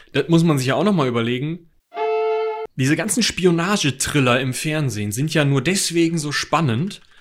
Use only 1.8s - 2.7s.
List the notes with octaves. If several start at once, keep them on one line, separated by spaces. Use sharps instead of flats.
A4 F5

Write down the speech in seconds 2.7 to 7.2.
Diese ganzen Spionagetriller im Fernsehen sind ja nur deswegen so spannend,